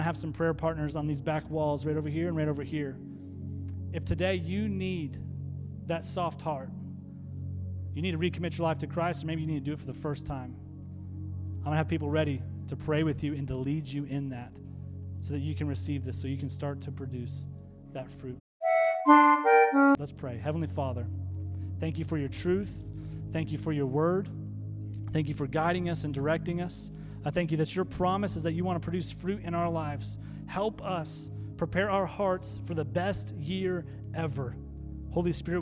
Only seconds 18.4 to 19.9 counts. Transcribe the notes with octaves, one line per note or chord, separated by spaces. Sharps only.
E5 F#5
D4 C6
A#4 D5 G5
C#4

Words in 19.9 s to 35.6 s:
Let's pray. Heavenly Father, thank you for your truth. Thank you for your word. Thank you for guiding us and directing us. I thank you that your promise is that you want to produce fruit in our lives. Help us prepare our hearts for the best year ever. Holy Spirit,